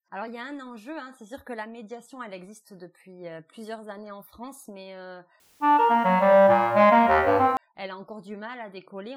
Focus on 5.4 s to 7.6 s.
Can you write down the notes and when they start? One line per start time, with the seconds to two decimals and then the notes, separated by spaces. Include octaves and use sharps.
5.62 D4
5.79 A#4
5.90 A#3
6.04 F#3
6.21 G3
6.49 A#2
6.75 G#3
6.92 A#3
7.08 D#2
7.26 G2
7.39 C4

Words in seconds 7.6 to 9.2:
elle a encore du mal à décoller.